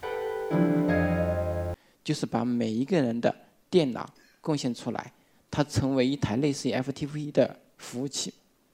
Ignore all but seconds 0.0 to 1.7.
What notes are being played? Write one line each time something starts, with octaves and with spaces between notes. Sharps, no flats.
G4 A4 B4 F#5 G5
E3 F3 G3 C4 D4 E4
F2 F#4 D#5 F5 G#6